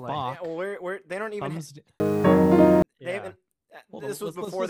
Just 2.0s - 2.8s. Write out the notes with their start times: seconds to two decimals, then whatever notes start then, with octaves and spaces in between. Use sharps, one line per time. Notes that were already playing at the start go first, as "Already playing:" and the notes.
Already playing: G#2 D#3 G#3 D#5
2.24 F2 D#3 F#3 C#5
2.51 F4
2.58 D#4